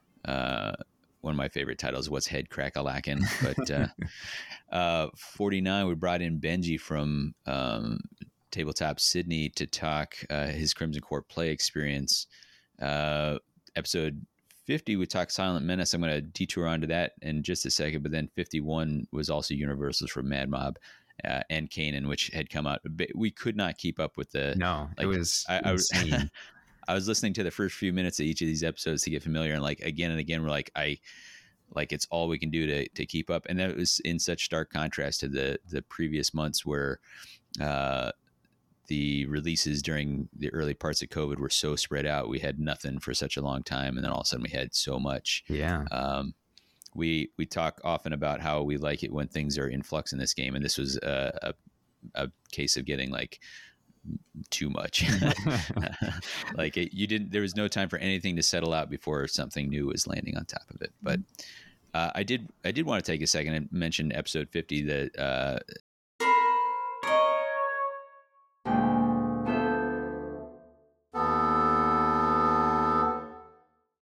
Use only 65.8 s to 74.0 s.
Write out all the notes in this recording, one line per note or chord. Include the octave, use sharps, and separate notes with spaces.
A#4 C5 B5
A#4 C#5 D#5
D2 A#2 G#3 G5
F3 B3 A4 E5 G6
D#2 B3 A4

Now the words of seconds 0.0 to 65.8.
Uh, one of my favorite titles. What's Hedkrakka lacking? But uh, uh, forty nine, we brought in Benji from um, Tabletop Sydney to talk uh, his Crimson Court play experience. Uh, episode 50 we talked silent menace i'm going to detour onto that in just a second but then 51 was also universals from mad mob uh, and Kainan, which had come out we could not keep up with the No, it was I- I was- I was listening to the first few minutes of each of these episodes to get familiar, and like again and again, we're like, I like it's all we can do to to keep up, and that was in such stark contrast to the the previous months where. Uh, the releases during the early parts of COVID were so spread out. We had nothing for such a long time, and then all of a sudden we had so much. Yeah. Um, we we talk often about how we like it when things are in flux in this game, and this was a, a, a case of getting like too much. like it, you didn't. There was no time for anything to settle out before something new was landing on top of it. But uh, I did. I did want to take a second and mention episode fifty. That uh,